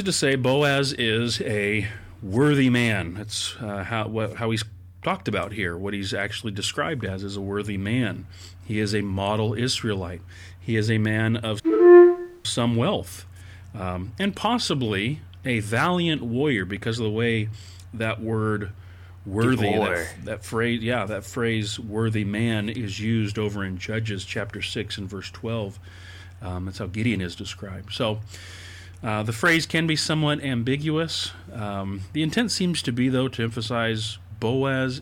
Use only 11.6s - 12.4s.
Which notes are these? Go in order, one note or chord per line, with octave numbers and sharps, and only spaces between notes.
E4
A4
F4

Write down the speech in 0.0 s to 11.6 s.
it to say, Boaz is a worthy man. That's uh, how, what, how he's talked about here, what he's actually described as is a worthy man. He is a model Israelite. He is a man of